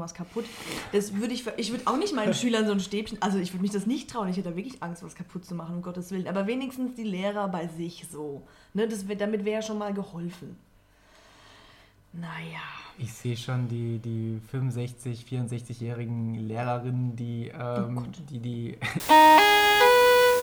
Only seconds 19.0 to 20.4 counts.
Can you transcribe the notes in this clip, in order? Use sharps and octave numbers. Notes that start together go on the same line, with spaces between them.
D#4
G#4
B4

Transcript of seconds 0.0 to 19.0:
was kaputt. Das würde ich, ich würde auch nicht meinen Schülern so ein Stäbchen, also ich würde mich das nicht trauen, ich hätte da wirklich Angst, was kaputt zu machen, um Gottes Willen. Aber wenigstens die Lehrer bei sich so. Ne, das, damit wäre ja schon mal geholfen. Naja. Ich sehe schon die, die 65, 64-jährigen Lehrerinnen, die, ähm, oh die die